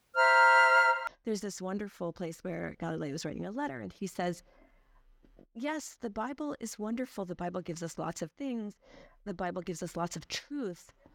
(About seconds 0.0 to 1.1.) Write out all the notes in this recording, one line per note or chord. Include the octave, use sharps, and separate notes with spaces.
C5 E5 A#5 F6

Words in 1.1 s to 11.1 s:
there's this wonderful place where Galileo is writing a letter and he says, yes, the Bible is wonderful. The Bible gives us lots of things. The Bible gives us lots of truth,